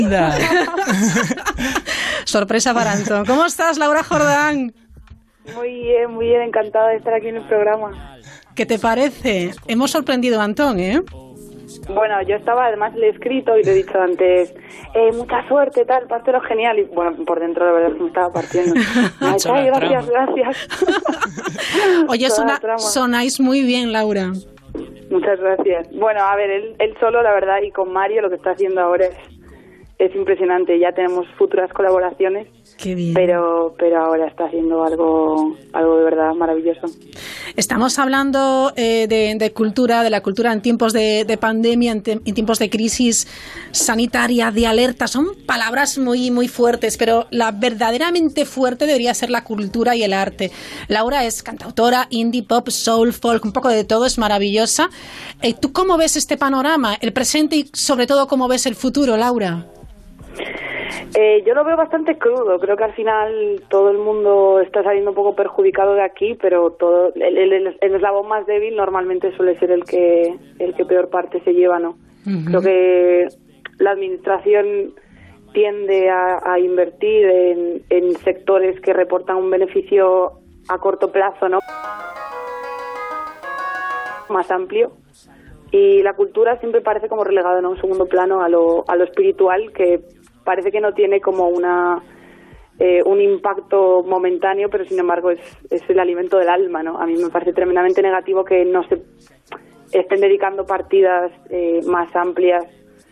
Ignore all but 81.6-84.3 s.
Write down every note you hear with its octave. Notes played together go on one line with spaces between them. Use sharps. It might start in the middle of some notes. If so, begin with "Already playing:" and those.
Already playing: F#5
D#4
G#3
F3 F5
C#4 D#5
A#3 B4
C#4
C#4
C#4
G#4
D#4
D#4
F3 C#5
F#4
F#4
B2
G#3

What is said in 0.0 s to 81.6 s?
Anda. Sorpresa para Anton. ¿Cómo estás, Laura Jordán? Muy bien, muy bien, encantada de estar aquí en el programa. ¿Qué te parece? Hemos sorprendido a Antón, ¿eh? Bueno, yo estaba, además le he escrito y le he dicho antes, eh, mucha suerte, tal, pártelo genial. Y bueno, por dentro la verdad es que me estaba partiendo. Ay, gracias, gracias. Oye, sonáis muy bien, Laura. Muchas gracias. Bueno, a ver, él, él solo, la verdad, y con Mario lo que está haciendo ahora es, es impresionante. Ya tenemos futuras colaboraciones pero, pero ahora está haciendo algo, algo de verdad maravilloso. Estamos hablando eh, de, cultura, de la cultura en tiempos de, pandemia, en, tiempos de crisis sanitaria, de alerta. Son palabras muy, muy fuertes, pero la verdaderamente fuerte debería ser la cultura y el arte. Laura es cantautora, indie, pop, soul, folk, un poco de todo, es maravillosa. Eh, ¿Tú cómo ves este panorama, el presente y sobre todo cómo ves el futuro, Laura? Eh, yo lo veo bastante crudo. Creo que al final todo el mundo está saliendo un poco perjudicado de aquí, pero todo el, el, eslabón más débil normalmente suele ser el que el que peor parte se lleva, ¿no? Creo que la administración tiende a, invertir en, en, sectores que reportan un beneficio a corto plazo, ¿no?